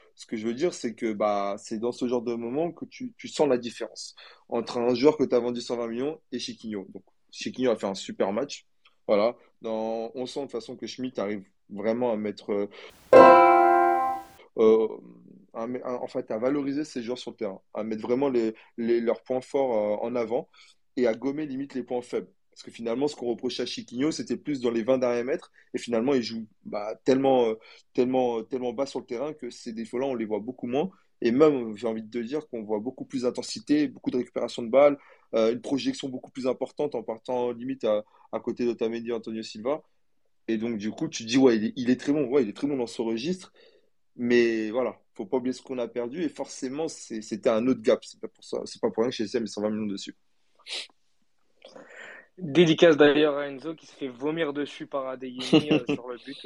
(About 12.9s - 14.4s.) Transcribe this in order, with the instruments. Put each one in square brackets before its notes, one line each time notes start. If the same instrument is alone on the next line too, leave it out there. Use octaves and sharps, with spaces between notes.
[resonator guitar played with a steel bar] C4 E4 [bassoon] F4 [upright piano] C5